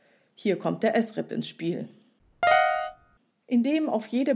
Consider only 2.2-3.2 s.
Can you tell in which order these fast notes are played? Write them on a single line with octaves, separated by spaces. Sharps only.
F5 D#5 F#5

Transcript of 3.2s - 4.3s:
In dem auf jede